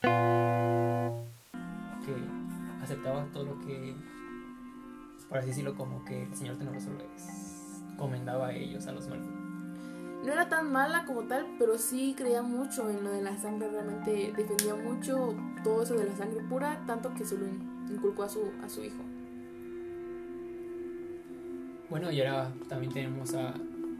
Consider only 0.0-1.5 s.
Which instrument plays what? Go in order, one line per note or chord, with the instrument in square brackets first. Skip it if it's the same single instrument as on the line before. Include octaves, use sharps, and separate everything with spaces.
[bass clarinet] A#2 [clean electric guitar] B3 F4